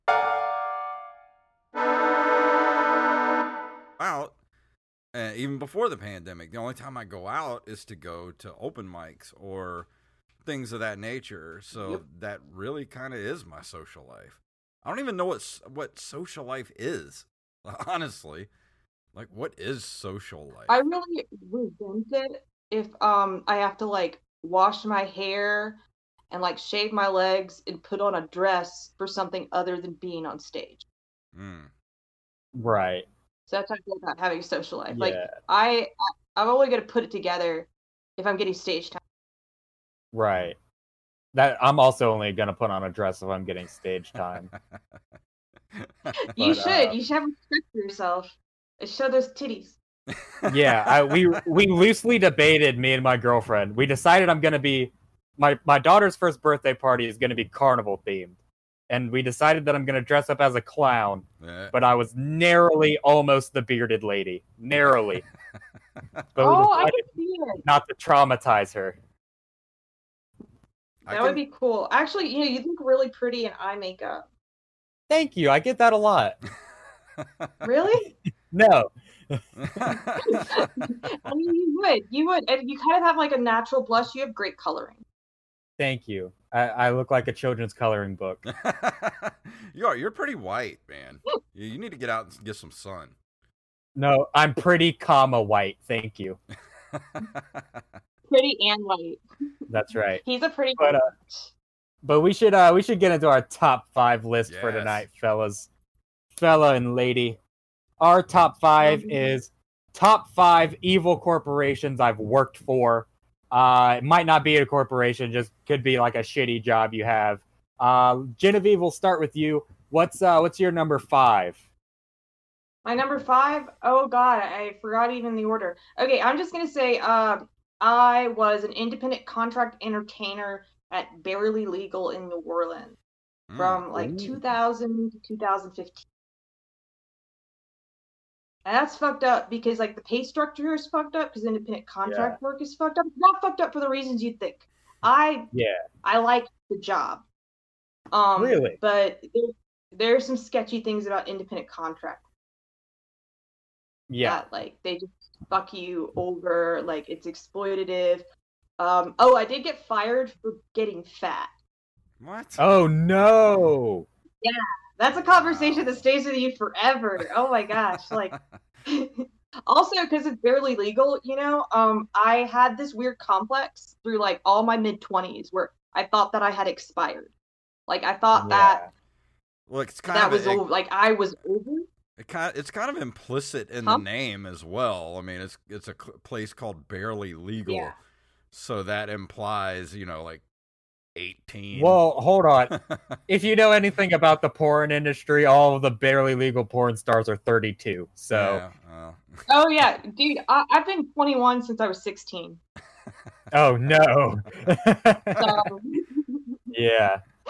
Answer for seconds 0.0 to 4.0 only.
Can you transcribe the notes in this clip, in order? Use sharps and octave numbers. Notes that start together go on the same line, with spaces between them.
D5 F5 F#5 G#5 A#5 D6
B3 D4 D#4 A4 B4